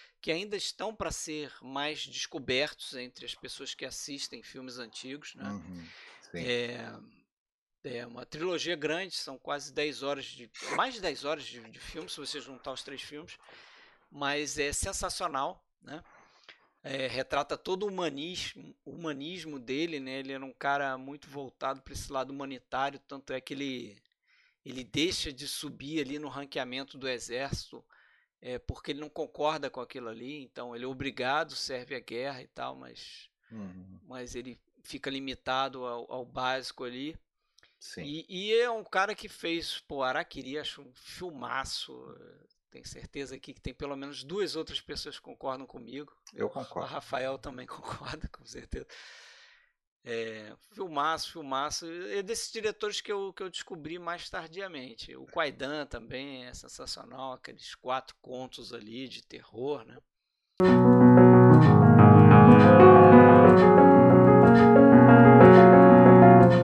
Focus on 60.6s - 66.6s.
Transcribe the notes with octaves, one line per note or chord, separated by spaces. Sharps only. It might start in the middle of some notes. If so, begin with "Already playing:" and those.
Already playing: F#3
B2
B3
B2
F#3
B2
D#3
G#2
A#3
G#2
D#3
G#2
B3
F3
F#4
F3
B3
F3
F#3
G#4
C#4
B2
F#3
G#4
A#3
G#4
C#4
B2
A#3
G#4
F#3
F4
C#4
B2
F#3
F4
F3